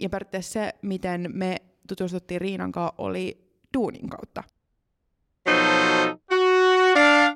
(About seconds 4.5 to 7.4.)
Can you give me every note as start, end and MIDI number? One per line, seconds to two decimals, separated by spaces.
5.47 6.06 47
5.47 6.06 53
5.47 6.06 54
5.47 6.06 63
5.47 6.06 69
5.47 6.06 72
6.30 6.94 66
6.94 7.26 62
6.94 7.26 77